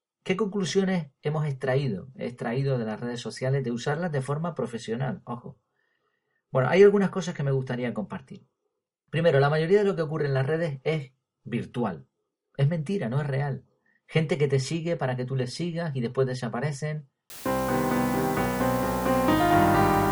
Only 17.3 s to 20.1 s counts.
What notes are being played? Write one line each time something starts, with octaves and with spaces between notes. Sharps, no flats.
C2 C4
C3 D#3 B3
C2 B3
C3 D#3
B1 B3
B2 C4
B1
B2 C4
G#1 D#4
F4
G2 D#3 F4
G#1 G4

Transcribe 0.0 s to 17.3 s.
¿Qué conclusiones hemos extraído? extraído de las redes sociales de usarlas de forma profesional, ojo. Bueno, hay algunas cosas que me gustaría compartir. Primero, la mayoría de lo que ocurre en las redes es virtual. Es mentira, no es real. Gente que te sigue para que tú les sigas y después desaparecen